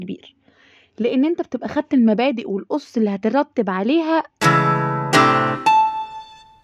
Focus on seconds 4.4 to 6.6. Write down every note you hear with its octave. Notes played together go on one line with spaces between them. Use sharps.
C#3 E3 G#3 A3
A2 C3 A3 C4 D4 G4
A5